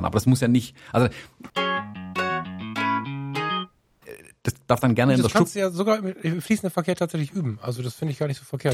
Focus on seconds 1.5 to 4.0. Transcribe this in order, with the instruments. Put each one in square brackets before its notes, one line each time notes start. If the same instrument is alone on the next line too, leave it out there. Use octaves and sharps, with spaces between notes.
[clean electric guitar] F#3 [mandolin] C#4 G#4 C#5
[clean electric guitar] G#2
F#2
[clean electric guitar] F#2 [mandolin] F#4 C#5 F#5
[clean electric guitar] E2
F#2
A2
[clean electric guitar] A2 [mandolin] C#4 E4 B4
[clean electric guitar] C#3
[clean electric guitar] D#3 [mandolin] D#4 G#4 D#5
[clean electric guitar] F#3